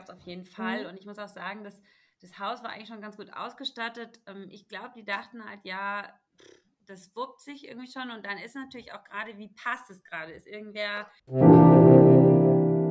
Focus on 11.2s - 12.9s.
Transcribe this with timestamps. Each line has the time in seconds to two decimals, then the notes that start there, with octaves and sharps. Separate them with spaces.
11.30 C3
11.40 A#2 E3 A#3 D4 G4
11.60 C3
11.74 A#2
11.81 C3
12.01 C3